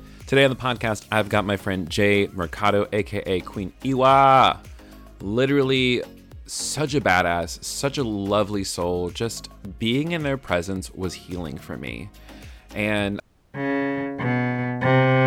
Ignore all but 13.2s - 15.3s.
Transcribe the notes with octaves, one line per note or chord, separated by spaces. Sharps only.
C#3
B2
C3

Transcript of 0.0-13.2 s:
today on the podcast, I've got my friend Jay Mercado, aka Queen iiwaa. Literally, such a badass, such a lovely soul. Just being in their presence was healing for me. And